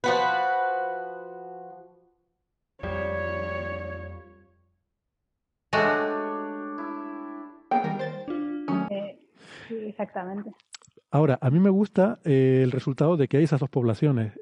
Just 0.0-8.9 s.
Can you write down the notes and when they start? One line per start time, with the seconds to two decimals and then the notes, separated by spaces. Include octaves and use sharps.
0.04 F3 F#4 B4
2.83 F2 F3 G3 C#5 D5
5.73 G#3 A3 D4 F#4 G4 C#5
6.78 E4
7.71 A#3 B3 G#4 G5
7.84 D#3 G3 A#4
7.99 C5 A6
8.28 D4 F4
8.68 D#3 F#3 A3 C#4 D#6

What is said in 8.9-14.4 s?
Eh, sí, exactamente. Ahora, a mí me gusta eh, el resultado de que hay esas dos poblaciones.